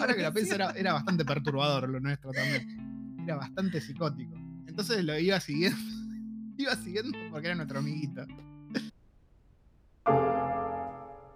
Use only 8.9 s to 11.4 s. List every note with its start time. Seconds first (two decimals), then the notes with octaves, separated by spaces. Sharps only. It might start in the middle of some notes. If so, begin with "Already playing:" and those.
10.06 F1 G#4 A4 F5 D6